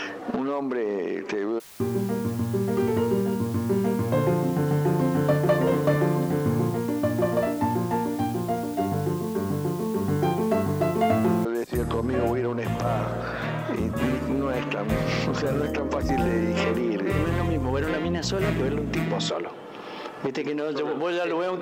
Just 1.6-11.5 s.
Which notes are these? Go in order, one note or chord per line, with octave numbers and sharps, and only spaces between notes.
A#2 G4
G3
A#3
A#2
A#2
G3
A#3
G4
A#2
A4
A#2 A#4
G3
A#3
A#2
A#2
G3
A#3
A#2
D3 C5
F3
C4
D3
D3
F3
C4
D3
D3 D5
F3
D5
C4 A#4
C5
D3
D3 D5
F3
C4
D3
A#2
F3
A#3
D4
A#2 D5
F3 D5
A#3 D5
E5
D4
A#2 A5
F3
A#3 A5
D4
A#2 G5
F3
A#3 F5
D4
G2 F5
D3
F3
A3
G2
D3
F3
A3
G2
D3
F3 G5
A3
G2 E5
D3
F3 E5
A3
F5
A2 E5
F3